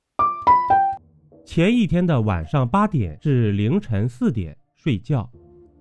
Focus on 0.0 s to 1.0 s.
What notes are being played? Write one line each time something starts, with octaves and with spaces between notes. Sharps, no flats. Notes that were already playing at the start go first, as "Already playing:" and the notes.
D6
B5
G5